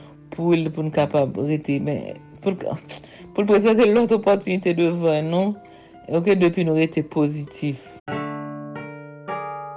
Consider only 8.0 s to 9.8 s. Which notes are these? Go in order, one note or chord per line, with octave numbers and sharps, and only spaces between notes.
D3 A3
A#4
G#4 A#4 D5